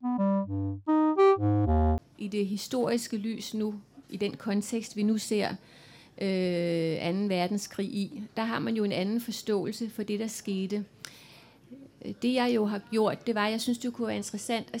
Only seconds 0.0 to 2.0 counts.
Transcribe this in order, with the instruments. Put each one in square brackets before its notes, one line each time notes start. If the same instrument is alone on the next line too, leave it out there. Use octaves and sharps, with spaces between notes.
[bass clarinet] B3
G3
G2
D#4
G4
G#2
D#2